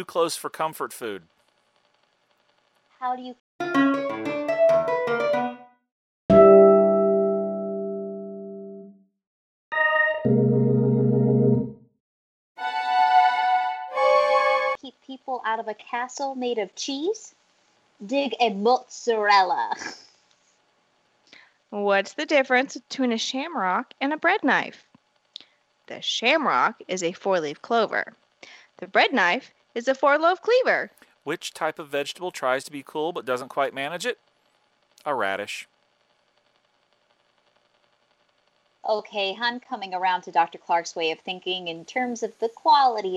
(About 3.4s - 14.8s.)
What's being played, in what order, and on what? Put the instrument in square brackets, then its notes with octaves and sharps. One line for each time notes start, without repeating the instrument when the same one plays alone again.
[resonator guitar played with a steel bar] F4
C#4
C#5
A2
D4
E5
E2
B4
A#3
D5
B3
[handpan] G3 D4 E5
[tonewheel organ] D#5 A#5
C3 G#3 A#3
[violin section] F#5 A5 B5
C5 D5 G#5 C#6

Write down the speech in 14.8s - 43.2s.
keep people out of a castle made of cheese? Dig a mozzarella. What's the difference between a shamrock and a bread knife? The shamrock is a four leaf clover. The bread knife is a four loaf cleaver. Which type of vegetable tries to be cool but doesn't quite manage it? A radish. Okay, I'm coming around to Dr. Clark's way of thinking in terms of the quality